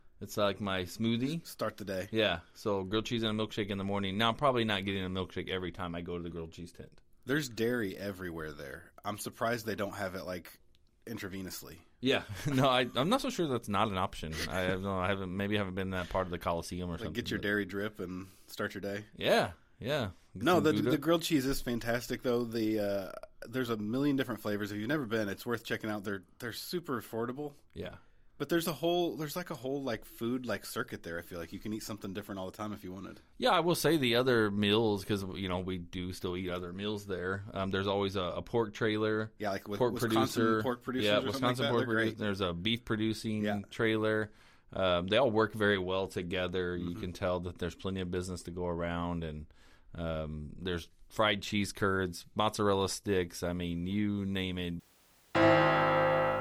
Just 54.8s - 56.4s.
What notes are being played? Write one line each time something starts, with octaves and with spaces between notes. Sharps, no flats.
G#1 E4 C5